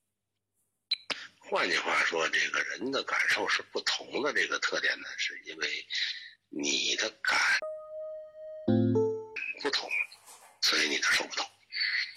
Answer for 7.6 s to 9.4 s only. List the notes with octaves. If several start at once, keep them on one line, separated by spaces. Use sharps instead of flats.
D#5
A2 C4 F4
A4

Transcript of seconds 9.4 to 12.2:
不同，所以你的受不同。